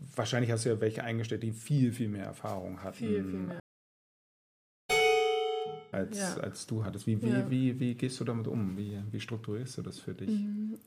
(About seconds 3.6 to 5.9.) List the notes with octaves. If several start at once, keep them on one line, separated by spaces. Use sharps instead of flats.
G#4 A4 F#5 G#5